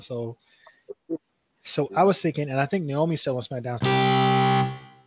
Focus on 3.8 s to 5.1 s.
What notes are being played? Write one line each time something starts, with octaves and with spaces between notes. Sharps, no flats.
C2 G4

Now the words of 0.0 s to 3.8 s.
So, so I was thinking, and I think Naomi's still on SmackDown.